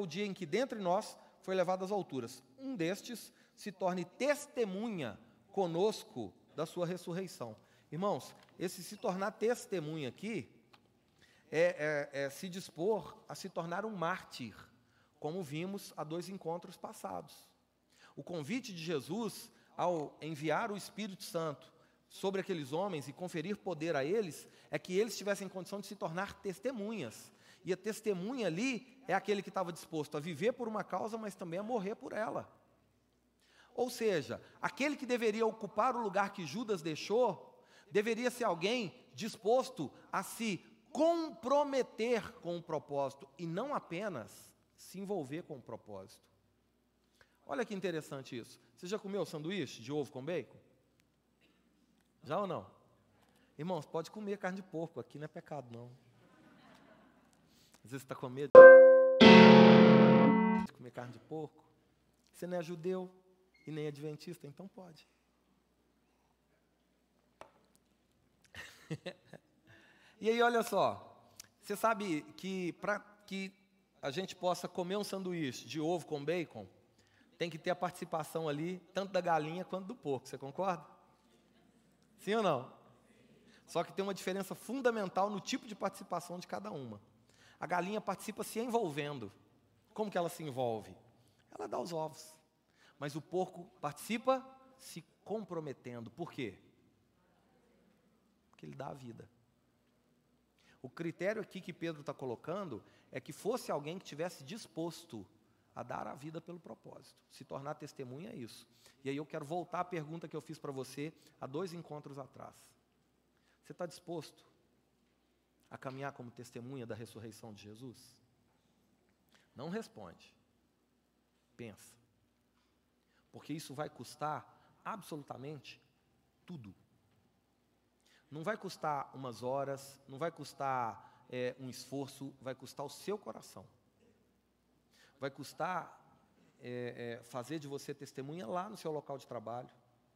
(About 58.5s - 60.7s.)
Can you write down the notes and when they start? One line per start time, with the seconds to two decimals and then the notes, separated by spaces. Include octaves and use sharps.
58.55 C5
59.21 C#3 F3 F#3 A3